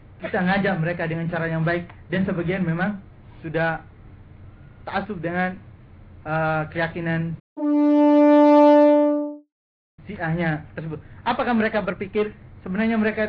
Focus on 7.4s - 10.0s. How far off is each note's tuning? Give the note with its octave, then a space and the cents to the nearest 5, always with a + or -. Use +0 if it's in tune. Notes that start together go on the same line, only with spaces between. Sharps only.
D4 +5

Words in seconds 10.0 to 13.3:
siahnya tersebut. Apakah mereka berpikir sebenarnya mereka